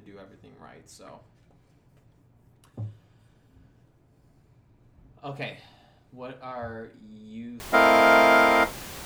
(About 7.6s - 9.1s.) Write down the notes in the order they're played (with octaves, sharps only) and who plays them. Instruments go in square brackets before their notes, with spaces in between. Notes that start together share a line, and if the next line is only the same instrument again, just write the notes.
[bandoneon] A3 C4 E4 A#4 D#5 F5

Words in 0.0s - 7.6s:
do everything right. So. Okay, what are you